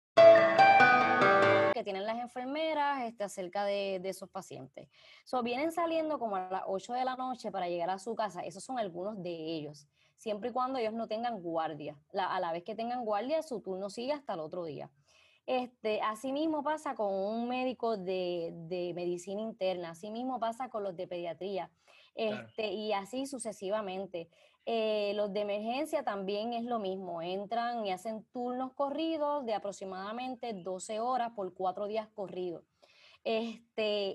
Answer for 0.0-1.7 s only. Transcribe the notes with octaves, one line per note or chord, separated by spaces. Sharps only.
A2 E5
G3
A2 G5
B3
A2
G3
A2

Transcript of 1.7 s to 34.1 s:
que tienen las enfermeras este, acerca de, esos pacientes. So, vienen saliendo como a las 8 de la noche para llegar a su casa, esos son algunos de ellos, siempre y cuando ellos no tengan guardia. a la vez que tengan guardia, su turno sigue hasta el otro día. Este, asimismo pasa con un médico de, medicina interna, asimismo pasa con los de pediatría, este, y así sucesivamente. Eh, los de emergencia también es lo mismo, entran y hacen turnos corridos de aproximadamente 12 horas por cuatro días corridos. Este,